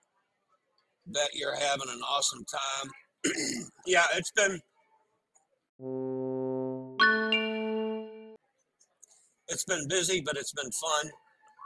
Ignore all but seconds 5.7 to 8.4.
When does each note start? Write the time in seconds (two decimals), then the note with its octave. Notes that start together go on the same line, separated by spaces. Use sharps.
5.82 C3
7.00 A3 C#6 F#6 A6
7.32 D7 F7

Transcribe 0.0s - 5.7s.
Bet you're having an awesome time. yeah, it's been